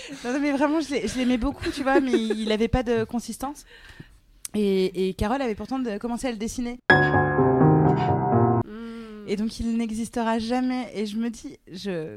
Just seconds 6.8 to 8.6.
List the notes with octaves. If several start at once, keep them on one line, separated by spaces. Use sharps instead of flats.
D2 G#6
D2
C3
D#3
C2
C2
A#2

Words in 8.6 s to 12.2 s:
Mm. Et donc il n'existera jamais. Et je me dis, je...